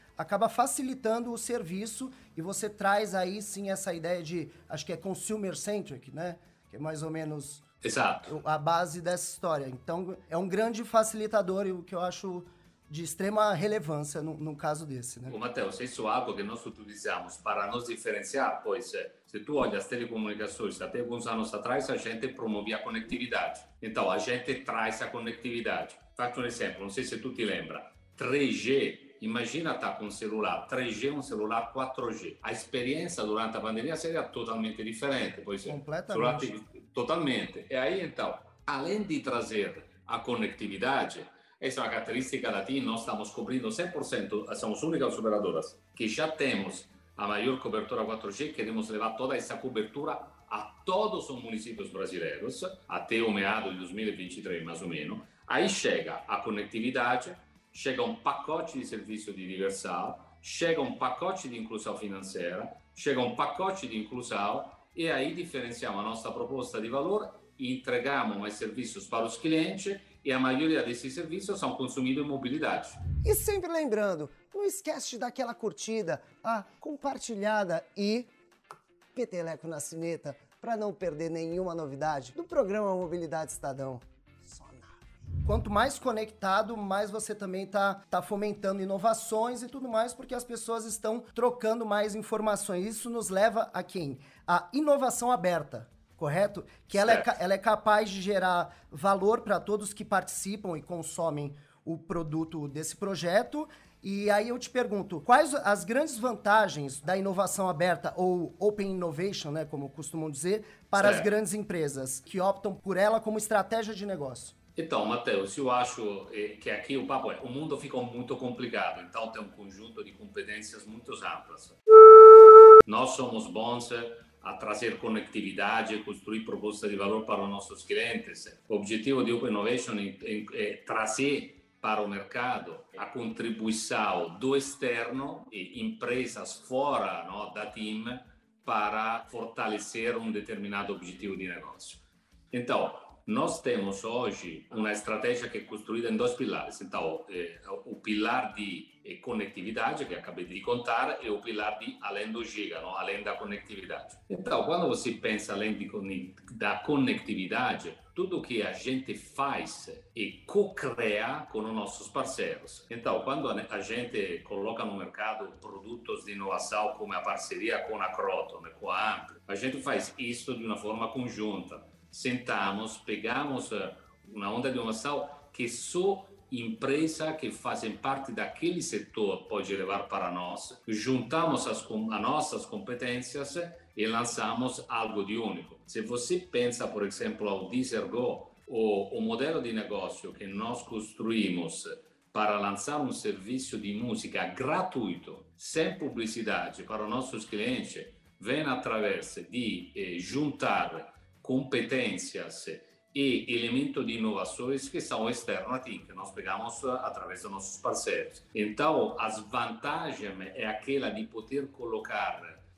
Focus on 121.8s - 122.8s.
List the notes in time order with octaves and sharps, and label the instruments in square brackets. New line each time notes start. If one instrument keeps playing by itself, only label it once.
[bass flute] A4